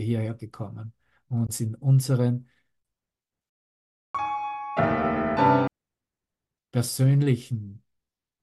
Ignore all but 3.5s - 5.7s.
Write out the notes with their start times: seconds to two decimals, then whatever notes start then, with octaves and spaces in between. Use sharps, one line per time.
4.14 G#5 C#6
4.77 F1 D#2 D#3 E5 F5
5.37 G2 C3 C#4 B4 A5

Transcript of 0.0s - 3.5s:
hierher gekommen uns in unseren